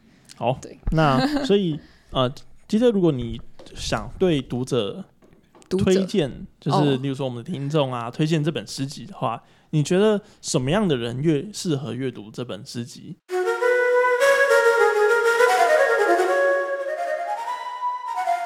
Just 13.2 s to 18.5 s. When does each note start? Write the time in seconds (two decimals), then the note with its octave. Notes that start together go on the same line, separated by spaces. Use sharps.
13.31 F#4
13.45 A#4
13.60 B4
14.20 C#5
14.49 A#4
14.64 A#4
14.79 G#4
14.94 G#4
15.09 A#4
15.24 A#4
15.38 B4
15.48 F#5
15.58 F5
15.68 D#5
15.78 C#5
15.88 A#4
15.98 G#4
16.07 F4
16.17 F#4
16.27 C#5
16.79 C#5
16.87 D#5
16.97 F5
17.07 D#5
17.17 F5
17.26 G#5
17.36 A#5
17.46 B5
18.06 A#5
18.16 F#5
18.26 F5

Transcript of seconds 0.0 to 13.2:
好，对，那 所以呃，其实如果你想对读者推荐，就是例如说我们的听众啊，推荐这本诗集的话。你觉得什么样的人越适合阅读这本诗集？